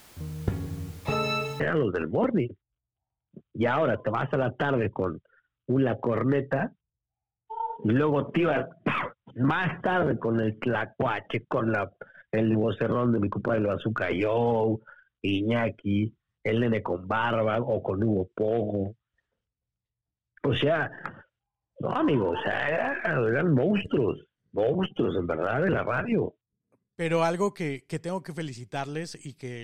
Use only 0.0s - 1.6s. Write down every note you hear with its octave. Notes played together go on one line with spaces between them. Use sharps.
E2 D#3
F#2 F3 C#4
C#3 A3 G#4 A4 D#5 E6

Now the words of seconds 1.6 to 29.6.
eran los del morning. Y ahora te vas a la tarde con una corneta y luego te ibas más tarde con el tlacuache, con la el vocerrón de mi compadre Bazooka Joe, Iñaki, el nene con barba o con Hugo Pogo. O sea, no amigo, o sea, eran monstruos, monstruos en verdad de la radio Pero algo que, que tengo que felicitarles y que